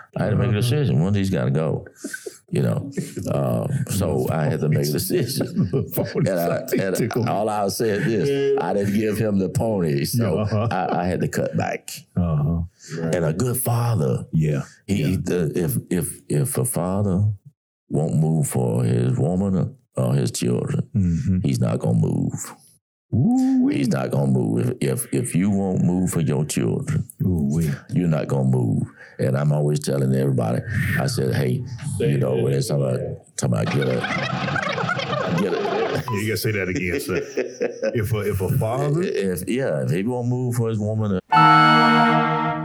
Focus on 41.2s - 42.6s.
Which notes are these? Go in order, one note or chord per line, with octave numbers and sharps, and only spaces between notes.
D#3 A#3 F#5 A5 E6